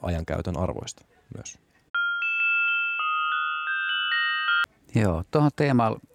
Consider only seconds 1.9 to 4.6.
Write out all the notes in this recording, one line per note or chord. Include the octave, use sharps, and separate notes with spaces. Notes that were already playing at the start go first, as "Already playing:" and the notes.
F6
E7
E7
G7
D#6
F#6
G6
F#7
A#6
F6